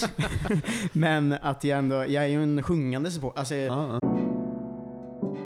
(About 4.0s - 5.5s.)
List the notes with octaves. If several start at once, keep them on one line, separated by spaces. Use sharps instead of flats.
C#2 B2 F#3 A3 D4
D3 G3 C#4